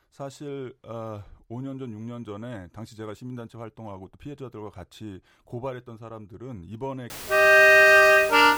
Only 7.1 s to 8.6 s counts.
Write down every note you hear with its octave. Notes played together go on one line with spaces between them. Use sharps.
G4 D#5
D4 A#4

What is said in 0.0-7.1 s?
사실 어, 5년 전, 6년 전에 당시 제가 시민단체 활동하고 또 피해자들과 같이 고발했던 사람들은 이번에